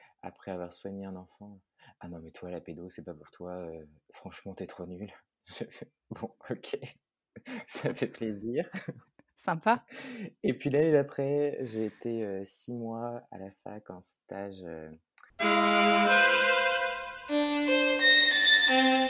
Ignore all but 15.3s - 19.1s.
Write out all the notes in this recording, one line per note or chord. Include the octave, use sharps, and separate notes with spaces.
G#3 E4 F5
B4 C5
D4
C5
A#6
A6
C4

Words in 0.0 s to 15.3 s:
après avoir soigné un enfant, ah non mais toi la pédo, c'est pas pour toi. franchement, t'es trop nul. bon, ok, ça fait plaisir. Sympa. Et puis l'année d'après, j'ai été euh, six mois à la fac en stage, euh,